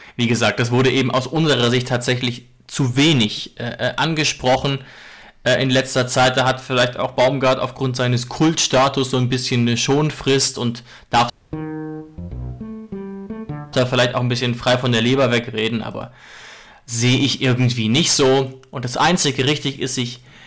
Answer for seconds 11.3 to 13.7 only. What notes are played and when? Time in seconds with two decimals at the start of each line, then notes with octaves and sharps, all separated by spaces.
11.53 D#3
12.18 F2
12.31 B1
12.60 A3
12.92 G3
13.30 A3
13.49 D3